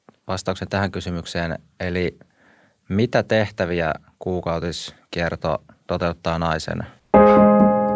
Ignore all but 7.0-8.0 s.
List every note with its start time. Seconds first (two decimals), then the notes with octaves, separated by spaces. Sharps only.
7.14 G#3 G#4 C5
7.37 G#3
7.60 G#3